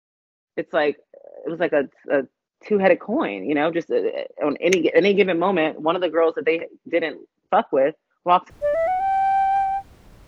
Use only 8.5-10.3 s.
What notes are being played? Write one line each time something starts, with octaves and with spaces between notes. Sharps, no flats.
D5
E5
F#5
G5